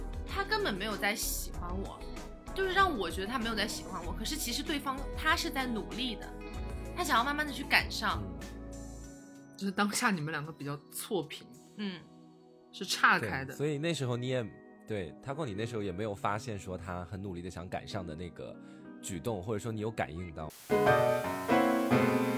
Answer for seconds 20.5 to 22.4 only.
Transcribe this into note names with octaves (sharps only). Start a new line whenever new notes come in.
D3 G#3 B4
B2 A4 D5 D#5 F#5 G6
F#2
A#3 C4 E4 B4 C#5 F#5
B2 G#3 A3 B3 C4